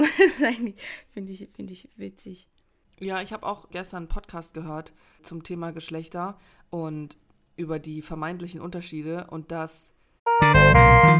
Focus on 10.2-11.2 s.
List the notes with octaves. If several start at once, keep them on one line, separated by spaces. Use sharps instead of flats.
A#4
D3 D5
G1 D2 C5
B1 A#2 C#3 A#3 C6
D#3 F3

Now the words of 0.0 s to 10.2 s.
Eigentlich Finde ich, find ich witzig. Ja, ich habe auch gestern einen Podcast gehört zum Thema Geschlechter und über die vermeintlichen Unterschiede und dass